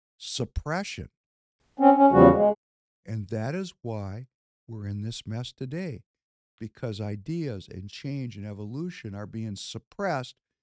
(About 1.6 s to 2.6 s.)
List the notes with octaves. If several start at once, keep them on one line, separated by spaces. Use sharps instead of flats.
C4 C#4
C#4
E2 C#3 F3 G3 F#4
G#3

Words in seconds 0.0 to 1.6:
suppression.